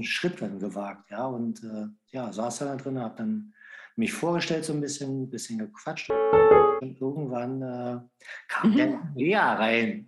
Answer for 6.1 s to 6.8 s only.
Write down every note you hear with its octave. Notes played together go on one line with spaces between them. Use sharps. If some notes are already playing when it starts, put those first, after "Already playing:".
Already playing: A3 C#4
A4
G#4